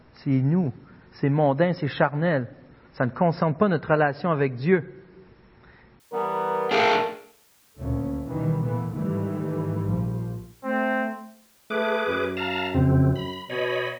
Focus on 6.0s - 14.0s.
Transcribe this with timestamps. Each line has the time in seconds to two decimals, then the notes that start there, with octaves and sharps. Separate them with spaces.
6.13 E3 G3 B3 A#4
6.71 A3 D4 G#4 A#4 F5 G5
7.78 D2 A#2 A3 C#4
8.26 B2 D#3 E3 G3
8.62 A#2 E3 A3 B3
8.92 G#2 D#3 E3 G3 A3
9.85 A#1 F3
10.64 A3 C4
11.70 A3 G#4 B4 D6
12.07 F#2
12.37 F5 A5 A#5
12.74 F2 C#3 C4
13.16 B5
13.50 B2 C#5 D#5 B5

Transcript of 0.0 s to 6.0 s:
C'est nous. C'est mondain, c'est charnel. Ça ne concerne pas notre relation avec Dieu.